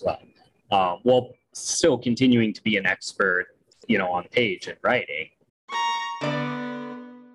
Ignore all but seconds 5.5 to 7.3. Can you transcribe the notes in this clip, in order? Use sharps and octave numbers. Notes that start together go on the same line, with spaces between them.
A#5 C#6
D3 B3 D5